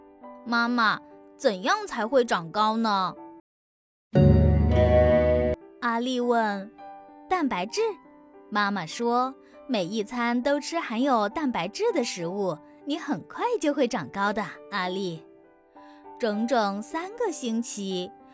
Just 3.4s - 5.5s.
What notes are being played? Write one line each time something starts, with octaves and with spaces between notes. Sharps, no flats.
D#2 G#2 D3 F#3 A#5
B2 D#3 B3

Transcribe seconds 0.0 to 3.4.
妈妈，怎样才会长高呢？